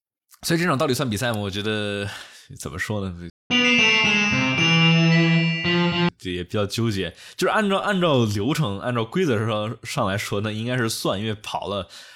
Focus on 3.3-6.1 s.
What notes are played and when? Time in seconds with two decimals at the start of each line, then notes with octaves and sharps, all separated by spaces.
3.51 B3 D7 F7
3.65 C7 E7
3.78 A3 D7 F7
4.05 G#3 C7 E7
4.32 C3
4.58 E3 D7 F7
5.12 B6
5.65 F3 B6
5.92 F3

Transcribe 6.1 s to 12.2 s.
也比较纠结。就是按照按照流程、按照规则上上来说，那应该是算，因为跑了